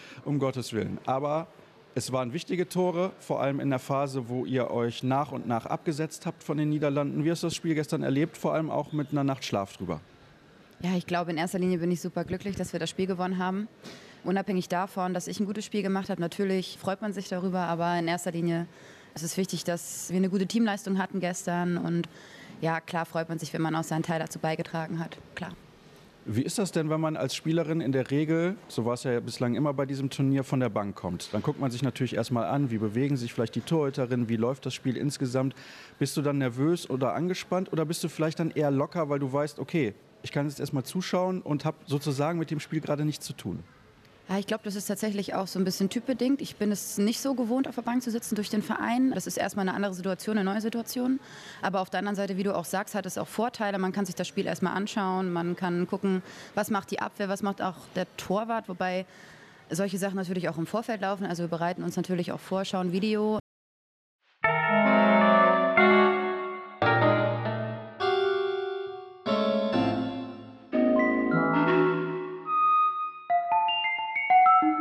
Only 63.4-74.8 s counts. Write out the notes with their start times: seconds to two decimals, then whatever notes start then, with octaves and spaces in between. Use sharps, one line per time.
64.44 D#3 A4 A#4 E5
64.69 G#3
64.85 F#3 C4
65.21 D5
65.77 G#3 F#4 F5
65.91 D4 C#5
66.82 A#2 G4 A#4 G5
67.01 G#3 D4 D#4
67.45 A3
68.00 F#4 G4 F5
69.26 G#3 A3 C#4 A4
69.73 A1 F3 C4 A5
70.73 A1 B3 D#5
70.96 C6 B6
71.31 E3 E6 F6
71.53 D4 A#5
71.67 F#4 A#5
72.48 D#6
73.30 F5
73.52 A5
73.68 F7
73.84 C7
73.99 A5
74.16 C#7
74.30 F#5
74.46 E6
74.62 D#4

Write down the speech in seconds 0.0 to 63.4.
um Gottes Willen. Aber es waren wichtige Tore, vor allem in der Phase, wo ihr euch nach und nach abgesetzt habt von den Niederlanden. Wie hast du das Spiel gestern erlebt, vor allem auch mit einer Nacht Schlaf drüber? Ja, ich glaube, in erster Linie bin ich super glücklich, dass wir das Spiel gewonnen haben. Unabhängig davon, dass ich ein gutes Spiel gemacht habe, natürlich freut man sich darüber, aber in erster Linie ist es wichtig, dass wir eine gute Teamleistung hatten gestern und ja, klar freut man sich, wenn man auch seinen Teil dazu beigetragen hat, klar. Wie ist das denn, wenn man als Spielerin in der Regel, so war es ja bislang immer bei diesem Turnier, von der Bank kommt? Dann guckt man sich natürlich erstmal an, wie bewegen sich vielleicht die Torhüterinnen, wie läuft das Spiel insgesamt. Bist du dann nervös oder angespannt oder bist du vielleicht dann eher locker, weil du weißt, okay, ich kann jetzt erstmal zuschauen und habe sozusagen mit dem Spiel gerade nichts zu tun? Ja, ich glaube, das ist tatsächlich auch so ein bisschen typbedingt. Ich bin es nicht so gewohnt, auf der Bank zu sitzen durch den Verein. Das ist erstmal eine andere Situation, eine neue Situation. Aber auf der anderen Seite, wie du auch sagst, hat es auch Vorteile. Man kann sich das Spiel erstmal anschauen. Man kann gucken, was macht die Abwehr, was macht auch der Torwart. Wobei solche Sachen natürlich auch im Vorfeld laufen. Also wir bereiten uns natürlich auch vor, schauen Video.